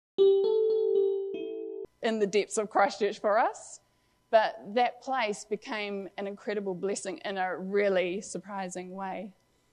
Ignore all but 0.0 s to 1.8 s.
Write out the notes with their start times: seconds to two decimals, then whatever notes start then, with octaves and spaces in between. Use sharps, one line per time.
0.18 G4
0.44 A4
0.70 A4
0.95 G4
1.34 E4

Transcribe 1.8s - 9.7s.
in the depths of Christchurch for us. But that place became an incredible blessing in a really surprising way.